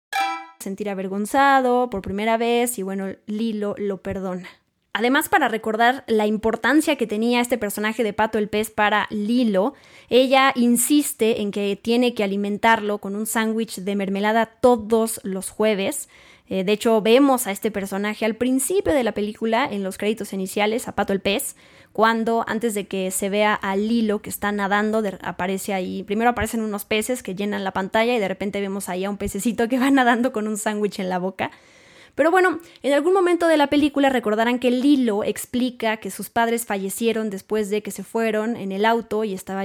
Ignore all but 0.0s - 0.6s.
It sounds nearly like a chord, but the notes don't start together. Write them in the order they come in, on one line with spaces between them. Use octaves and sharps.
G#5 G5 E5 E4